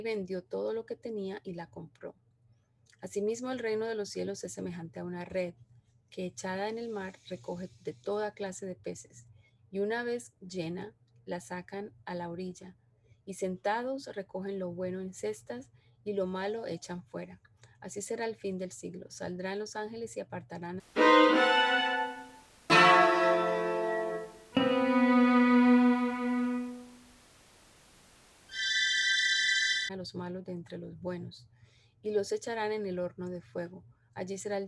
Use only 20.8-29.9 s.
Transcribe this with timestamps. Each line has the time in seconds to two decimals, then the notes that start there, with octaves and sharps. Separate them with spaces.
20.97 D#4 B4 C5
21.33 C4 B4 F#5 A5
22.70 F3 A3 E4
24.57 B3 C4
28.47 G6 A6 B6